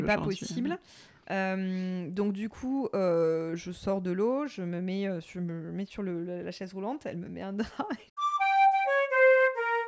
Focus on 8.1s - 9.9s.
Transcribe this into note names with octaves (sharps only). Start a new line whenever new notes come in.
D6
G5
G5
C#5
C5
A#4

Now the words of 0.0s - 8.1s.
C'est pas possible. Euh, donc du coup, euh, je sors de l'eau, je me mets, euh, je me mets sur le, la chaise roulante, elle me met un drap,